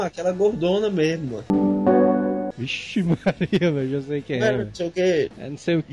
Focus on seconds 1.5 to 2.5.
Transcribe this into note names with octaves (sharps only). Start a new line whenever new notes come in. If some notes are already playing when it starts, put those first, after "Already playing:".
Already playing: G3 B3 D4
B3 F#4 C#5 F#5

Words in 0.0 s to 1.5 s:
Aquela gordona mesmo, mano.